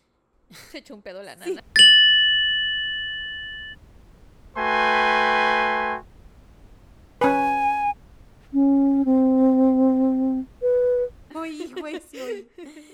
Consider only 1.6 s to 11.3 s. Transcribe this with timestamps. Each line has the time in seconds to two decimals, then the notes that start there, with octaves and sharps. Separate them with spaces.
1.76 A6 F#7
4.57 A3 F#4 B4 G5 G#5 C6
7.21 C#4 B4 G#5
8.53 C#4
9.05 C4
10.62 B4